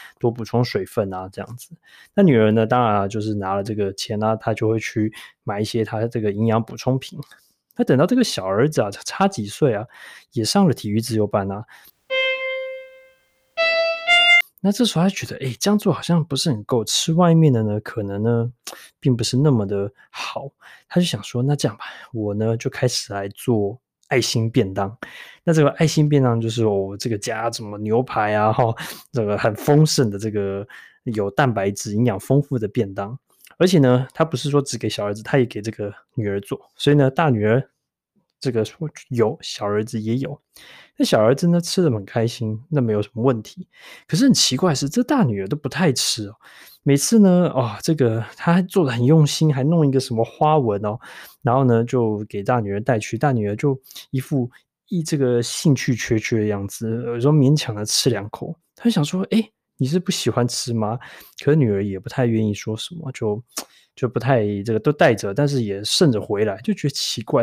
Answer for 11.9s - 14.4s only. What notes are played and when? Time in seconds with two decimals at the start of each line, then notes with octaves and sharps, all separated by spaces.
12.10 C5
13.58 E5
14.07 F5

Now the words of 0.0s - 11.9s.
多补充水分啊，这样子。那女儿呢，当然，就是拿了这个钱啊，她就会去买一些她这个营养补充品。那等到这个小儿子啊，差几岁啊，也上了体育自由班啊。